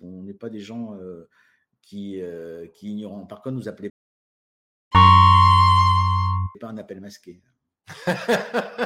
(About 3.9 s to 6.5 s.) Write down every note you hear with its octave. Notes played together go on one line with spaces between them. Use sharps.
F#2 A#5 C6 C#6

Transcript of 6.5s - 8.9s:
pas un appel masqué.